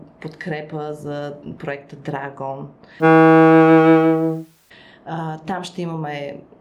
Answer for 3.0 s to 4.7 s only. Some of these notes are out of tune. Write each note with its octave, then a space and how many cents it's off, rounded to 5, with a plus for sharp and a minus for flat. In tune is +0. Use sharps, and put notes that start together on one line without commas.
E3 -40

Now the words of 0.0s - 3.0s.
подкрепа за проекта Dragon.